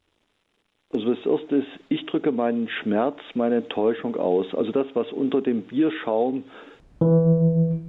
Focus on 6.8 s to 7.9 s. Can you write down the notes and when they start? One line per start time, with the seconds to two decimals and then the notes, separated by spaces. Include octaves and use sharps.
7.01 E3